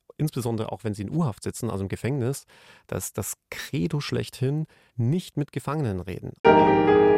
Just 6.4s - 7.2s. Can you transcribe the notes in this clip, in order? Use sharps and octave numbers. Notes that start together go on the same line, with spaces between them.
A#1 G#2 D#3 A#3 G4 A#4
G4
G#4